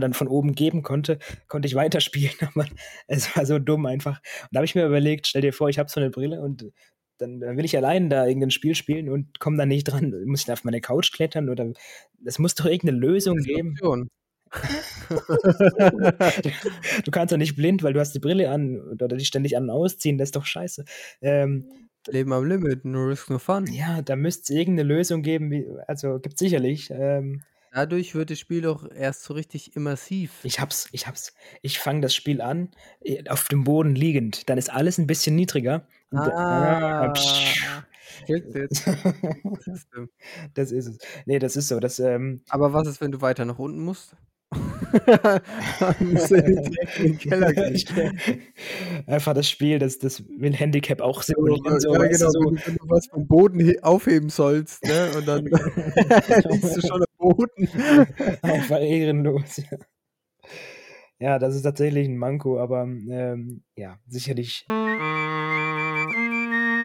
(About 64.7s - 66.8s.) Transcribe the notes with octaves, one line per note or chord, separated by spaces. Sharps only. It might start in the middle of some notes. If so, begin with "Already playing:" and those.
Already playing: A3
A#6
C7
D#3 D7
D7
C7
D7
D7
D7
D7
A#3 C7
D7
A#6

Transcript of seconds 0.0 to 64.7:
dann von oben geben konnte, konnte ich weiterspielen, aber es war so dumm einfach. Und da habe ich mir überlegt, stell dir vor, ich habe so 'ne Brille und dann dann will ich allein da irgend 'n Spiel spielen und komme da nicht dran. Muss ich da auf meine Couch klettern oder es muss doch irgend 'ne Lösung geben. Du kannst doch nicht blind, weil du hast die Brille an oder die ständig an und ausziehen, das ist doch scheiße. Ähm, Leben am Limit, no risk, no fun. ja, da müsst's irgend 'ne Lösung geben, wie also, gibt's sicherlich, ähm Dadurch wird das Spiel auch erst so richtig immersiv. Ich habe es ich habe es. Ich fange das Spiel an, äh, auf dem Boden liegend. Dann ist alles 'n bisschen niedriger. Ah, jetzt. Das ist es. Ne, das ist so, das, ähm Aber was ist, wenn du weiter nach unten musst? Einfach das Spiel, das das will Handicap auch simulieren, so, ja genau, so. du wenn du was vom Boden he aufheben sollst, ne, und dann liegst du schon am Boden. Einfach ehrenlos, ja. Ja, das ist tatsächlich 'n Manko, aber, ähm, ja, sicherlich